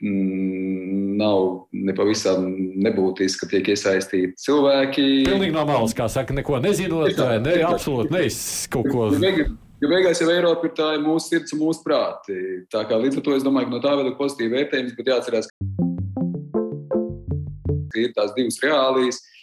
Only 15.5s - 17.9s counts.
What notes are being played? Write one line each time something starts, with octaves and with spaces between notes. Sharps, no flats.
G2
F3 C4
G2
F3 C4
D3
A3 F4 A4 C5
D3
A3 F4 A4 C5
G1
F2 D3
G1
F2 D3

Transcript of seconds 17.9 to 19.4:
ka ir tās divas reālijas.